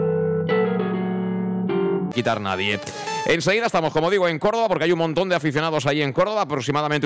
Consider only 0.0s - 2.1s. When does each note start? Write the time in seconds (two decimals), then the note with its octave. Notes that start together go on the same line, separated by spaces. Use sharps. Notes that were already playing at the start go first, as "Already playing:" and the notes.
Already playing: G2 E3 A4 B4
0.49 A#2 F#3 A3 A4 B4
0.65 G#4 A#4
0.79 F#4 G#4
0.94 F#4 G#4
1.69 F2 D3 F#3 F4 G4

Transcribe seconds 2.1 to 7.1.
quitar nadie. Enseguida estamos, como digo, en Córdoba, porque hay un montón de aficionados ahí en Córdoba, aproximadamente